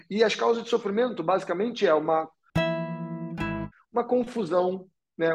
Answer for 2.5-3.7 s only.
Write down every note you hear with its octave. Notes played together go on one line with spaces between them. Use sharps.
E3 F3 A#3 E4 E5
G#1 E3 G#3 E4